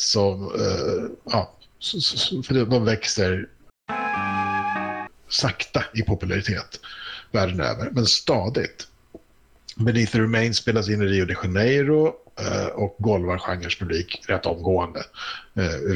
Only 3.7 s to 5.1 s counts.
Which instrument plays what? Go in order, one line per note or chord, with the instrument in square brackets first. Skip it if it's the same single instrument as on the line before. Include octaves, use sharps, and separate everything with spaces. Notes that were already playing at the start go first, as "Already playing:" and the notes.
[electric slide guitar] A3 B3 C4 [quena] G#5
[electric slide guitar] G2 G4
D#4 F#4